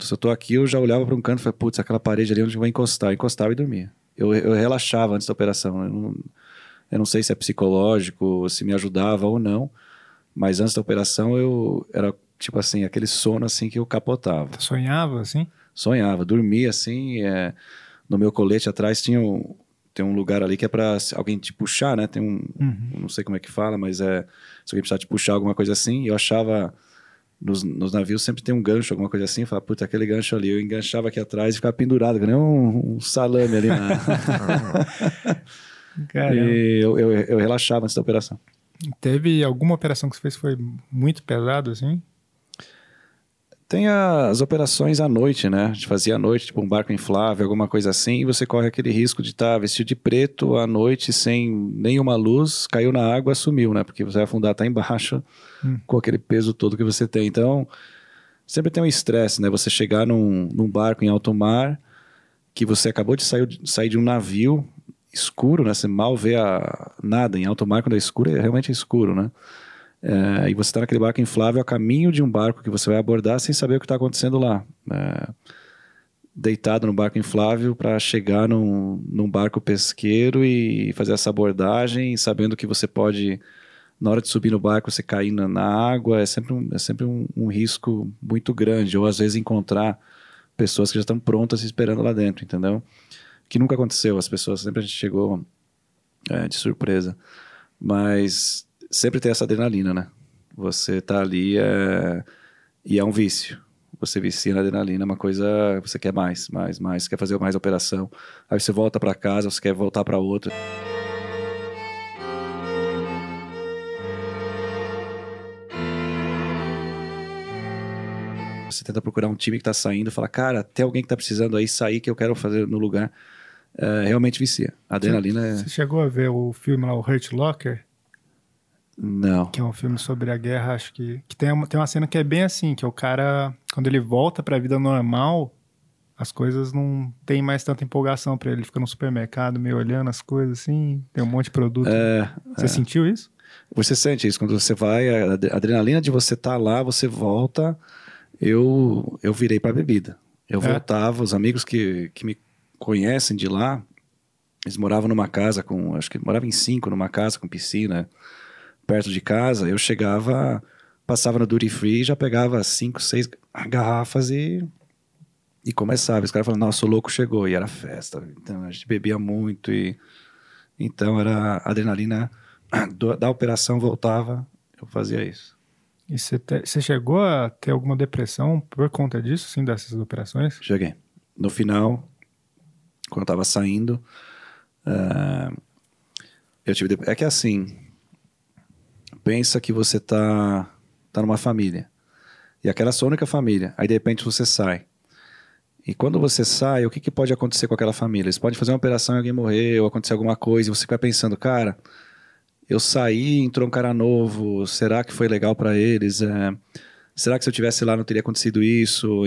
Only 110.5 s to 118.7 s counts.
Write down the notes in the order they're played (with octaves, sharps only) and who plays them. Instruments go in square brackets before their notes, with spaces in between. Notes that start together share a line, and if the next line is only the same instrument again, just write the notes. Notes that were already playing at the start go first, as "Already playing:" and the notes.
Already playing: [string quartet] G2 F3 A3 E5
A#4
A#4
A4
F2 C#3 F3 G4
A#4
A4
A#4
G2 F3 A3
E2 E3 A3 F4
G4
A2 F3 A3
A4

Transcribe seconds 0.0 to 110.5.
Se eu tô aqui, eu já olhava para um canto e falei, putz, aquela parede ali onde eu vou encostar. Eu encostava e dormia. Eu, eu relaxava antes da operação. Eu não, eu não sei se é psicológico, se me ajudava ou não, mas antes da operação eu era tipo assim, aquele sono assim que eu capotava. Sonhava, assim? Sonhava, dormia assim. é, no meu colete atrás tinha um, tem um lugar ali que é se alguém te puxar, né? Tem um. Não sei como é que fala, mas é. Se alguém precisar te puxar, alguma coisa assim. Eu achava. Nos, nos navios sempre tem um gancho, alguma coisa assim. Eu falava, puta, aquele gancho ali. Eu enganchava aqui atrás e ficava pendurado, que nem um, um salame ali na. E eu, eu, eu relaxava antes da operação. Teve alguma operação que você fez que foi muito pesado, assim? Tem as operações à noite, né? A gente fazia à noite, tipo um barco inflável, alguma coisa assim, e você corre aquele risco de estar vestido de preto à noite, sem nenhuma luz, caiu na água, sumiu, né? Porque você vai afundar, tá embaixo, com aquele peso todo que você tem. Então, sempre tem um estresse, né? Você chegar num, num barco em alto mar, que você acabou de sair, sair de um navio escuro, né? Você mal vê a, nada. Em alto mar, quando é escuro, é realmente escuro, né? É, e você está naquele barco inflável a caminho de um barco que você vai abordar sem saber o que está acontecendo lá. É, deitado no barco inflável para chegar num, num barco pesqueiro e fazer essa abordagem, sabendo que você pode, na hora de subir no barco, você cair na, na água, é sempre, um, é sempre um, um risco muito grande. Ou às vezes encontrar pessoas que já estão prontas esperando lá dentro, entendeu? Que nunca aconteceu, as pessoas sempre a gente chegou é, de surpresa. Mas sempre tem essa adrenalina, né? Você tá ali é... e é um vício. Você vicia na adrenalina, é uma coisa. Você quer mais, mais, mais. Você quer fazer mais operação. Aí você volta para casa, você quer voltar para outra.